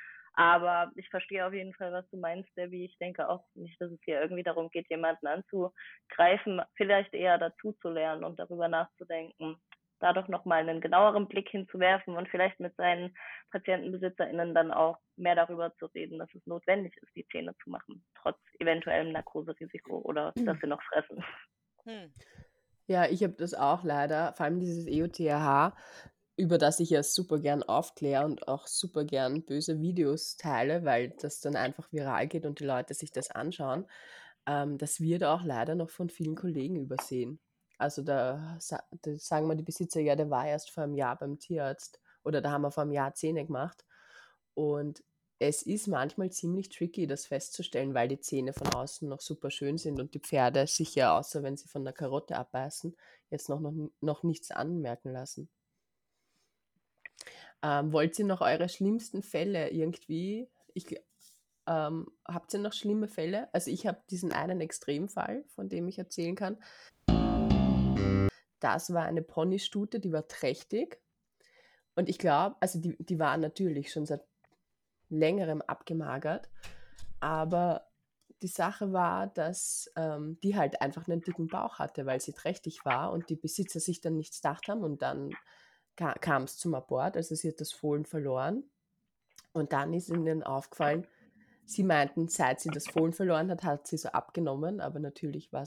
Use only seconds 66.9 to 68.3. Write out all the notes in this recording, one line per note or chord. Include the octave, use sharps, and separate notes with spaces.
A1
C2
G2